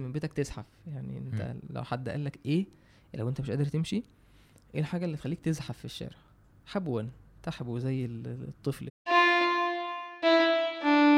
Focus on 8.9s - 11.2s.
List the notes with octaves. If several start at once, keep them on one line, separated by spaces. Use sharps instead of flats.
F4
E4
D4